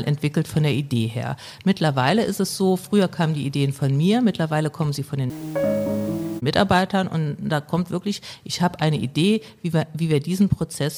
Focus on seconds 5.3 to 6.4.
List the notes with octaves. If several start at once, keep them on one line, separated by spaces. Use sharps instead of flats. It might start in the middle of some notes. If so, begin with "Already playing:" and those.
Already playing: D#3
D#3
C#5
G#2 D#5
G#2
E3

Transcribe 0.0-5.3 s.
entwickelt von der Idee her. Mittlerweile ist es so, früher kamen die Ideen von mir, mittlerweile kommen sie von den